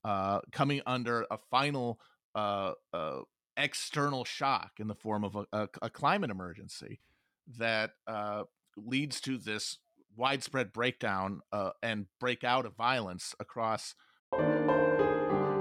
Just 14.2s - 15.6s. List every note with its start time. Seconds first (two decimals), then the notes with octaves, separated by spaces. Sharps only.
14.33 C5
14.38 D#3 A#3 D4 D5
14.68 C5
14.99 G#4
15.29 D3 G3 D4 G4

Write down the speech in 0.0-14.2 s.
uh, coming under a final uh, uh, external shock in the form of a, a, a climate emergency that uh, leads to this widespread breakdown uh, and breakout of violence across,